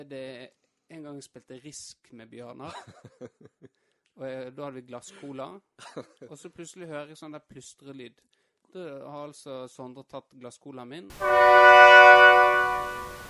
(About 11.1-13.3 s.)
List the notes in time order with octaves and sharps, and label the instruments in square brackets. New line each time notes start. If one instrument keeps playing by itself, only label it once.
[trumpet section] F#4 B4 D5 F#5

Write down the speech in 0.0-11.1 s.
det en gang jeg spilte Risk med Bjørnar. Og jeg, da hadde vi glasscola. Og så plutselig hører jeg sånn der plystrelyd. Da har altså Sondre tatt glasscolaen min,